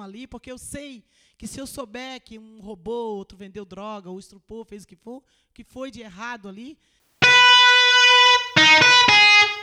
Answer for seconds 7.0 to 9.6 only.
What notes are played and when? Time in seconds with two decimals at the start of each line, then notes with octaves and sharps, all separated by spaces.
7.24 B4
8.58 D#4
8.82 B4
9.09 G#4